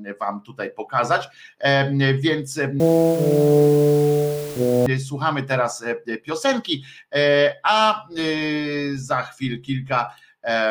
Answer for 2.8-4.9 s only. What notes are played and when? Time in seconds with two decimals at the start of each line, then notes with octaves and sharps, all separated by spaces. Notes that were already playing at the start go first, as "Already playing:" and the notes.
Already playing: E3
3.17 D3
4.56 B2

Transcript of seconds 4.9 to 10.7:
słuchamy teraz piosenki, a za chwil kilka